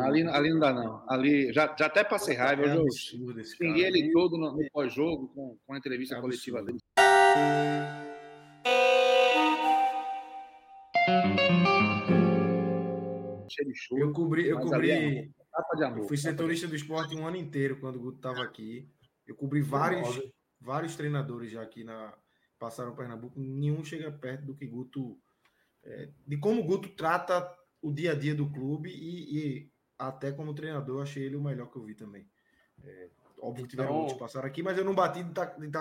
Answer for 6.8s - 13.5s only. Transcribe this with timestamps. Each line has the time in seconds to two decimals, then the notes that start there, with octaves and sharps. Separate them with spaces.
6.97 G4 F5 F#5 A#5
7.35 D3
8.66 B3 C5
9.33 D#4
9.63 G5
10.95 F5
11.08 F#3
11.24 G2
11.38 C#5
11.49 F3
11.65 G4
11.80 G#2
12.07 G#2 F3 G3 A3 C#4 G4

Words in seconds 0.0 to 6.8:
Ali, ali não dá, não. Ali, já, já até passei raiva. É eu xinguei ele todo no, no pós-jogo, com, com a entrevista é coletiva dele,